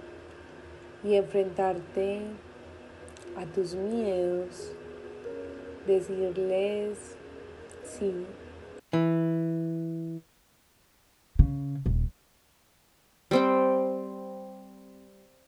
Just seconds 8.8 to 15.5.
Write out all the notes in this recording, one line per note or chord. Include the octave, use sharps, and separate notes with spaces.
E3
C#3
D#1
G3 C4 G5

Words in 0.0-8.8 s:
Y enfrentarte a tus miedos, decirles, sí,